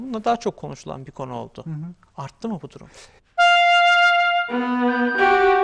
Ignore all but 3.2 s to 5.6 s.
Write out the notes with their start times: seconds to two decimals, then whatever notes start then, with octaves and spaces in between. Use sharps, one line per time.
3.38 F5
4.50 B3
4.88 G6
5.18 F#4 G4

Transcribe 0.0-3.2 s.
Bununla daha çok konuşulan bir konu oldu. Hı hı. Arttı mı bu durum?